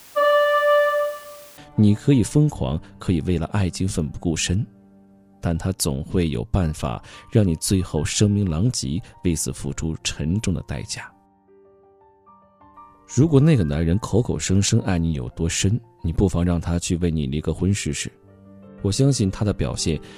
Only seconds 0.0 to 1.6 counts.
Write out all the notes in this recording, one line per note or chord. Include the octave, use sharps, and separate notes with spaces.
D5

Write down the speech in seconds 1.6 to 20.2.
你可以疯狂，可以为了爱情奋不顾身，但他总会有办法让你最后声名狼藉，为此付出沉重的代价。如果那个男人口口声声爱你有多深，你不妨让他去为你离个婚试试。我相信他的表现